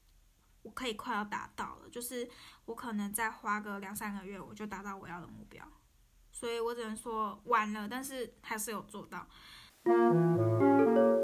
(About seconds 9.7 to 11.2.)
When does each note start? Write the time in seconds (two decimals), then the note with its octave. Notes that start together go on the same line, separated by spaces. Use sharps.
9.86 A#3 F4
10.11 E3
10.36 A2
10.60 C#4 G4
10.79 A4
10.85 A#3
10.96 C#5